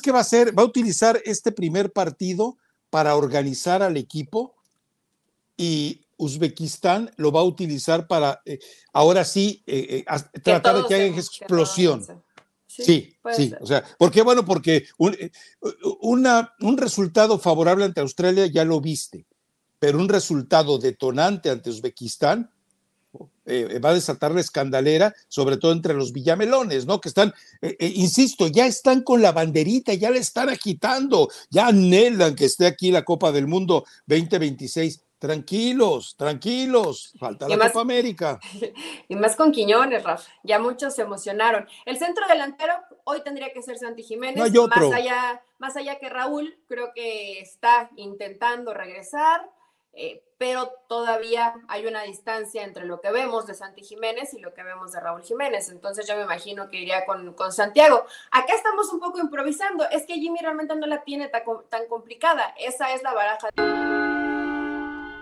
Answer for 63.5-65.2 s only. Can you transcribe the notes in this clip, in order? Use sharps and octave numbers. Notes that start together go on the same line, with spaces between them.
D4 F4 G#4 F#6